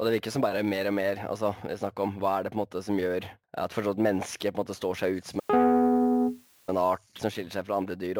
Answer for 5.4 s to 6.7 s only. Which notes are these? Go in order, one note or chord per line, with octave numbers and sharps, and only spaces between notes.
B3 G#4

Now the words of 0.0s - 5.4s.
Og det virker som bare mer og mer altså, vi snakker om hva er det på en måte som gjør at forstått mennesket på en måte står seg ut som